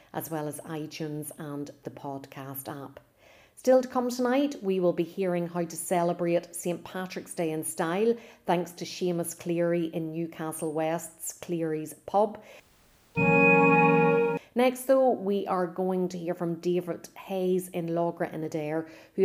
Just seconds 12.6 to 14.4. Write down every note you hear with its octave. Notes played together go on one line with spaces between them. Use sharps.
E3 F#3 A#3 C#4 A#4 D#7